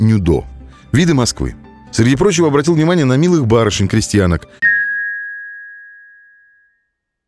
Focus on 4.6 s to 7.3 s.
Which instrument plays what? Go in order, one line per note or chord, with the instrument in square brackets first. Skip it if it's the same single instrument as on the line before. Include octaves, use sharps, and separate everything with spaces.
[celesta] G#6 A#6